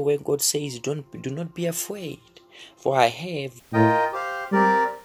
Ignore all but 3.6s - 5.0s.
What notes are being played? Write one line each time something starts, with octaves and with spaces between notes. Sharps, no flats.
A2 F4 A#4 D#5 G5
G4 C5 F5
G3 C4 G4 A#4 D5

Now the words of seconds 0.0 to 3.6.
where God says, Don't do not be afraid, for I have